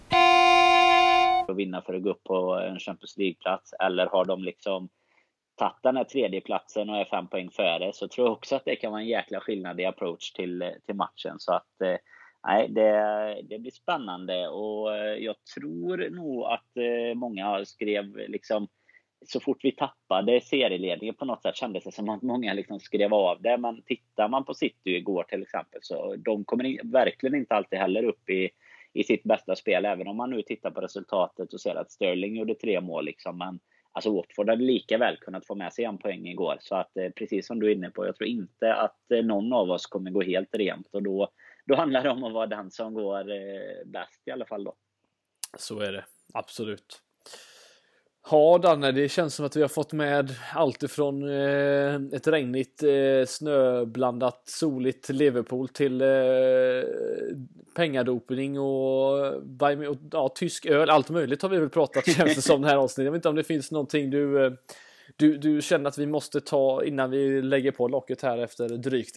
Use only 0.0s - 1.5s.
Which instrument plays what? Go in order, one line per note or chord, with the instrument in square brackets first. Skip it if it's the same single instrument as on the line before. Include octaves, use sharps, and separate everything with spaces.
[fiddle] F4 [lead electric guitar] F#5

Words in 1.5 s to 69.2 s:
att vinna för att gå upp på en Champions League-plats? Eller har de liksom tagit den här tredjeplatsen och är fem poäng före? Så tror jag också att det kan vara en jäkla skillnad i approach till, eh, till matchen. Så att nej, det, det blir spännande. Och jag tror nog att många skrev liksom så fort vi tappade serieledningen på något sätt kändes det som att många liksom skrev av det. Men tittar man på City igår till exempel så de kommer verkligen inte alltid heller upp i, i sitt bästa spel. Även om man nu tittar på resultatet och ser att Sterling gjorde tre mål. Liksom. Men alltså Watford hade lika väl kunnat få med sig en poäng igår. Så att eh, precis som du är inne på, jag tror inte att eh, någon av oss kommer gå helt rent. Och då, då handlar det om att vara den som går eh, bäst i alla fall då. Så är det, absolut. Ja Danne, det känns som att vi har fått med allt ifrån eh, ett regnigt eh, snöblandat soligt Liverpool till eh, pengadopning och, eh, och ja, tysk öl. Allt möjligt har vi väl pratat känns det som det här avsnittet. Jag vet inte om det finns någonting du, eh, du, du känner att vi måste ta innan vi lägger på locket här efter drygt